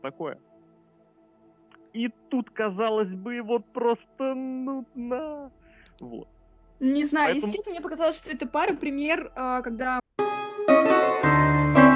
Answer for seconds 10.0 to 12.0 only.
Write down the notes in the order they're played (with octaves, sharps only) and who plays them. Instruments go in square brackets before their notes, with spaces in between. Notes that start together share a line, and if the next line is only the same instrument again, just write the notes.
[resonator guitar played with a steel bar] G#4
[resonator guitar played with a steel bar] C#4 D#5 [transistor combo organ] E4
[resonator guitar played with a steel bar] F#4 A4
[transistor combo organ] C5
[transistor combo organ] D2 C6 [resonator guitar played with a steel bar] D#4 A4
[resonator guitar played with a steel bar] C4 C#4 E4 [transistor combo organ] B4 D5 E5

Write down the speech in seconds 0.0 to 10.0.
такое. И тут, казалось бы, вот просто, ну, на... Вот. Не знаю, Поэтому- если честно, мне показалось, что это пара пример, а, когда